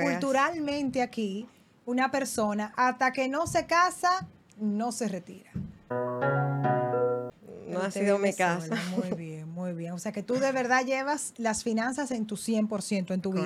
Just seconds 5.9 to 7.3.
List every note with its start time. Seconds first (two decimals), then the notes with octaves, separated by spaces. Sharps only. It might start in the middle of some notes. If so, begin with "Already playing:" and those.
Already playing: B2 B3 B4
6.07 C#6
6.21 C#3 C#4
6.36 F#5
6.64 B2 B3 F#5
6.93 B4